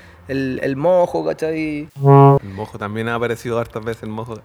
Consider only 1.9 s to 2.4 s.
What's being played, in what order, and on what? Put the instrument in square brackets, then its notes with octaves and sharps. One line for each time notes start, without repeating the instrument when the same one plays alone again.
[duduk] C#3